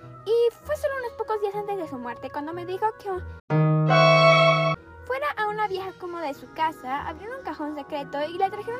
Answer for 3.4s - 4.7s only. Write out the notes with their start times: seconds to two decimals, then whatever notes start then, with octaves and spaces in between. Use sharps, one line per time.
3.50 D#3
3.88 C5 E5 F#5 C#6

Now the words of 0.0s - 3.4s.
Y fue solo unos pocos días antes de su muerte cuando me dijo que